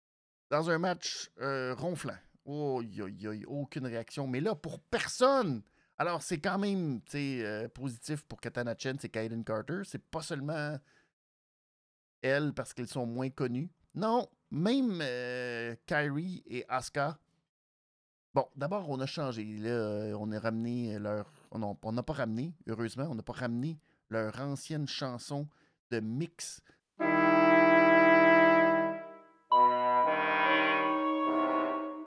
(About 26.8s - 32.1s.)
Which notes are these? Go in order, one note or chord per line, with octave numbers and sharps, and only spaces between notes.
D#3 G3 D#4 E4
B2 D#5 B5
G2 C3 D#3
D#4 C#5
E2 C3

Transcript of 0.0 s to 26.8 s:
Dans un match euh, ronflant. Oh, y, aucune réaction. Mais là, pour personne. Alors, c'est quand même euh, positif pour Katana Chen, c'est Kaiden Carter. C'est pas seulement elle parce qu'elles sont moins connues. Non, même euh, Kyrie et Asuka. Bon, d'abord, on a changé. Là, euh, on a ramené leur. On n'a pas ramené, heureusement, on n'a pas ramené leur ancienne chanson de mix